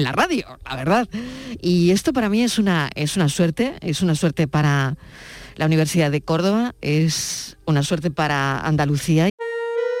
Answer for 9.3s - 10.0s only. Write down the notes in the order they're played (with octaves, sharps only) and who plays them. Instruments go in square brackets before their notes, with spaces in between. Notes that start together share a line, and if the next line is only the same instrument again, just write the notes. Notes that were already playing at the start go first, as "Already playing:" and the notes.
[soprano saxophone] A#4
B4